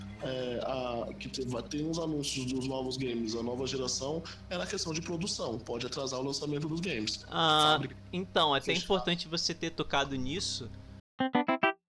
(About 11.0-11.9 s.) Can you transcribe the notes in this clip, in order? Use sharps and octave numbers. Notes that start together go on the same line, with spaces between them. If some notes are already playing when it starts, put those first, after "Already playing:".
C4
B3 D4
C4 E4
E4 G4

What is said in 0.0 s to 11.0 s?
é, a. que vai ter uns anúncios dos novos games, a nova geração, é na questão de produção. Pode atrasar o lançamento dos games. Ah, então, é até importante você ter tocado nisso,